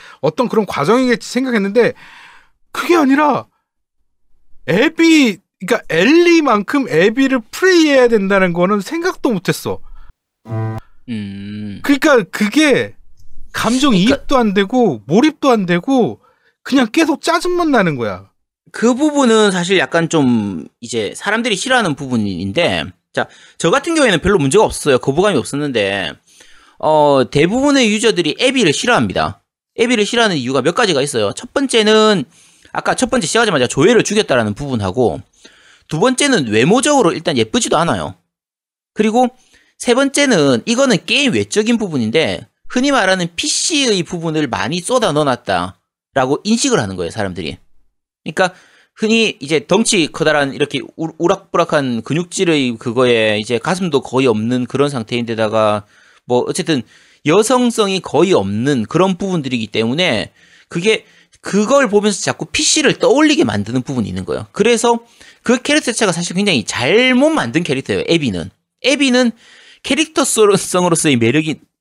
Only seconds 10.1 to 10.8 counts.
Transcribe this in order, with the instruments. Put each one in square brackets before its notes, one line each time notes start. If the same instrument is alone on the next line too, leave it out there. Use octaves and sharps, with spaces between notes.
[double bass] A2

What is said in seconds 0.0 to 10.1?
어떤 그런 과정이겠지 생각했는데 그게 아니라 에비, 그러니까 엘리만큼 에비를 플레이해야 된다는 거는 생각도 못했어.